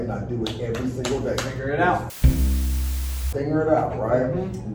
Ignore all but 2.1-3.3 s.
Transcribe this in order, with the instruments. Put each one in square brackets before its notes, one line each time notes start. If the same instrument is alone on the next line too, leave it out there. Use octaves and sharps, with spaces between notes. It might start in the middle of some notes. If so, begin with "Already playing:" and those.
[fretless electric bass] C2